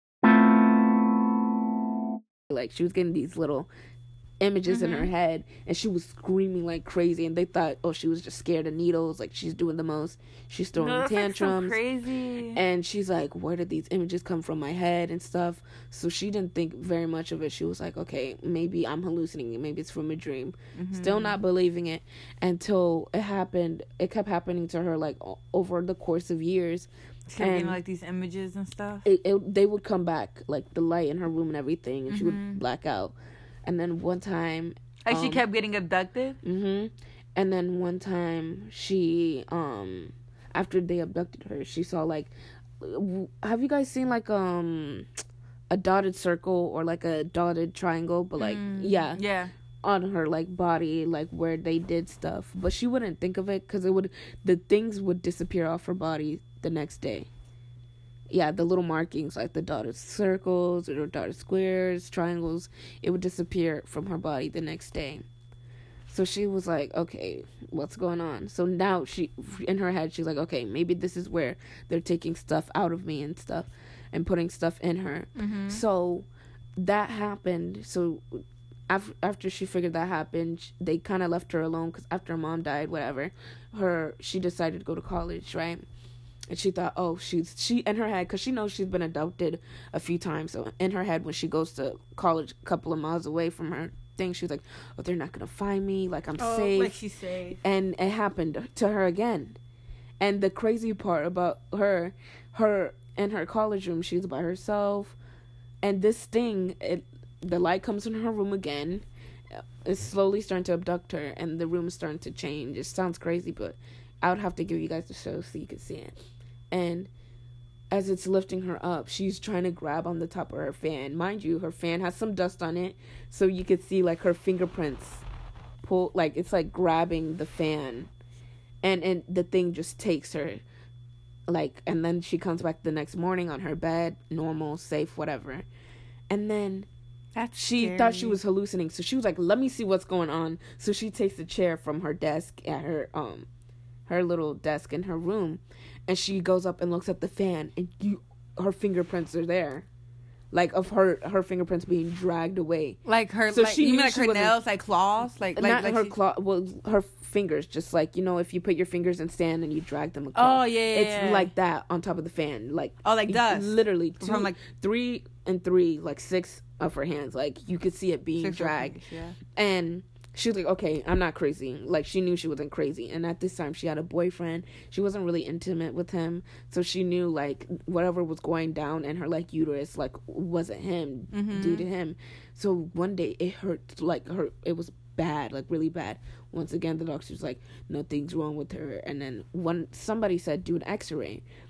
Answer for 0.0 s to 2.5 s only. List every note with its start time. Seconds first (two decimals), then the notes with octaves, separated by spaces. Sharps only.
0.23 A3 B3 C4 E4 F4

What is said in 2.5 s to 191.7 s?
Like she was getting these little images in her head and she was screaming like crazy and they thought oh she was just scared of needles like she's doing the most she's throwing no, that's like so tantrums crazy. and she's like, Where did these images come from my head and stuff? So she didn't think very much of it. She was like, Okay, maybe I'm hallucinating. Maybe it's from a dream. Still not believing it until it happened. It kept happening to her like o- over the course of years. And- like these images and stuff. It, it, they would come back, like the light in her room and everything, and she Mm-hmm. would black out. And then one time, Like she um, kept getting abducted. hmm And then one time she um after they abducted her, she saw like w- have you guys seen like um a dotted circle or like a dotted triangle? But like yeah. Yeah. on her like body like where they did stuff. But she wouldn't think of it cuz it would the things would disappear off her body the next day yeah the little markings like the dotted circles or dotted squares triangles it would disappear from her body the next day. So she was like okay what's going on? So now she in her head she's like okay maybe this is where they're taking stuff out of me and stuff and putting stuff in her. Mm-hmm. So that happened. So after, after she figured that happened they kind of left her alone because after her mom died whatever her she decided to go to college right and she thought oh she's she in her head because she knows she's been adopted a few times so in her head when she goes to college a couple of miles away from her thing she was like oh they're not gonna find me like i'm Oh, safe like she's safe. and it happened to her again. And the crazy part about her, her in her college room. She's by herself, and this thing, it, the light comes in her room again. It's slowly starting to abduct her, and the room is starting to change. It sounds crazy, but I would have to give you guys the show so you can see it. And as it's lifting her up, she's trying to grab on the top of her fan. Mind you, her fan has some dust on it, so you could see like her fingerprints pull like it's like grabbing the fan. And and the thing just takes her like and then she comes back the next morning on her bed, normal, safe, whatever. And then That's she scary. thought she was hallucinating, so she was like, "Let me see what's going on." So she takes a chair from her desk at her um her little desk in her room, and she goes up and looks at the fan, and you her fingerprints are there, like of her her fingerprints being dragged away. like her. So like, she you mean like her nails, like claws, like like, Not like her she- claw, well, her fingers, just like you know, if you put your fingers in sand and you drag them across. Oh, yeah, yeah, it's yeah. like that on top of the fan, like Oh, like dust. literally two, From, like- three and three, like six of her hands, like you could see it being dragged. yeah. And she was like, okay, I'm not crazy. Like, she knew she wasn't crazy. And at this time, she had a boyfriend. She wasn't really intimate with him. So she knew, like, whatever was going down in her, like, uterus, like, wasn't him, Mm-hmm. due to him. So one day, it hurt, like, her, it was bad, like, really bad. Once again, the doctor was like, nothing's wrong with her. And then one, somebody said, do an x ray.